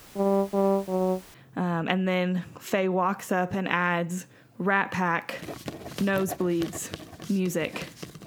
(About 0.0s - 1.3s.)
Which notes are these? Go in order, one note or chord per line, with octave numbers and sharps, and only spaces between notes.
G3
G3
F#3